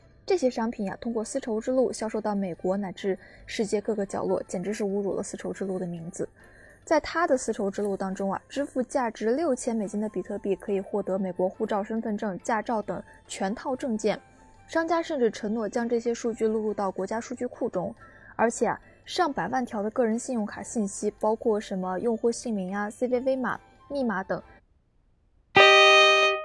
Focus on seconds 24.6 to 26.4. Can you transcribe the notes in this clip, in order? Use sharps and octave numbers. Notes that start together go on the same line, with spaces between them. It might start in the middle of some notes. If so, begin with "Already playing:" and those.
G4 D#5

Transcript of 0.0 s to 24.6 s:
这些商品呀，通过丝绸之路销售到美国乃至世界各个角落，简直是侮辱了丝绸之路的名字。在他的丝绸之路当中啊，支付价值六千美金的比特币可以获得美国护照、身份证、驾照等全套证件。商家甚至承诺将这些数据录入到国家数据库中，而且啊，上百万条的个人信用卡信息，包括什么用户姓名啊、CVV 码、密码等，